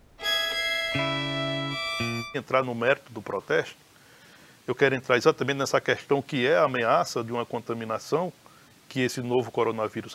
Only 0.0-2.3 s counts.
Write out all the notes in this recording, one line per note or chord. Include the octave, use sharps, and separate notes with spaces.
G#4 E5 G#6
G#6 C7
C#3 E4 D5
D6
A#2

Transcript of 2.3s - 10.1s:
entrar no mérito do protesto, eu quero entrar exatamente nessa questão que é a ameaça de uma contaminação que esse novo coronavírus